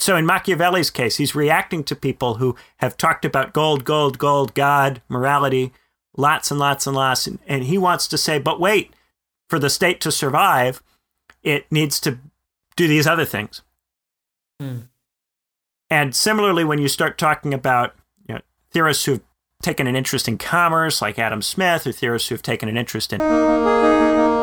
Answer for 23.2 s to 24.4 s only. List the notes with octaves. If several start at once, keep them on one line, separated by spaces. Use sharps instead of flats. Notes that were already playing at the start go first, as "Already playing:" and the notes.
Already playing: D#4
A#3
A#3
G#4
D#4
A#3
A#3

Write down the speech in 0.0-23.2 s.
So in Machiavelli's case, he's reacting to people who have talked about gold, gold, gold, God, morality, lots and lots and lots. And, and he wants to say, but wait, for the state to survive, it needs to do these other things. Hmm. And similarly, when you start talking about you know, theorists who've taken an interest in commerce, like Adam Smith, or theorists who've taken an interest in